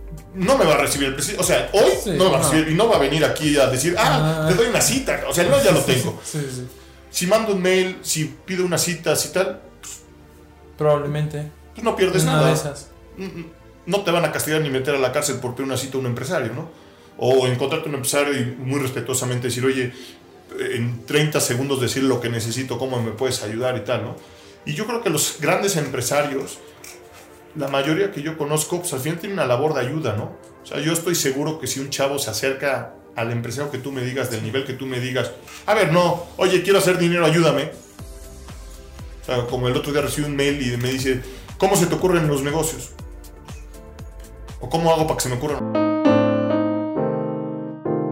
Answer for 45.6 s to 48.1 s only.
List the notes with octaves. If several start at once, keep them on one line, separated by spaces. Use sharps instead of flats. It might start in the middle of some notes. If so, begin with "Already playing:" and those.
Already playing: A2 A3 C4
D#4
A2 A3 C4 D4
D#4
C3 D#3 A3 C4
C3 D#3 A3 C4 F4